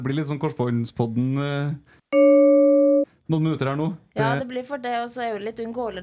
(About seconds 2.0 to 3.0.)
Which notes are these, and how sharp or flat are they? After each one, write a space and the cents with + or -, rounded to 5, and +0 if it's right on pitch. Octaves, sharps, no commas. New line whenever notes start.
D4 +0 C#5 +0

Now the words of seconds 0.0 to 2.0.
Det blir litt sånn Korsbåndspodden eh,